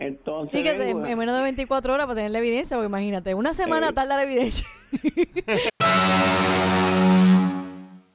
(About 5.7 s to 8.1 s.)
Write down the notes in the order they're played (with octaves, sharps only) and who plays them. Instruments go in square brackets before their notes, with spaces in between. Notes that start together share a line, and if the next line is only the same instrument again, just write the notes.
[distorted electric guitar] F#2 E5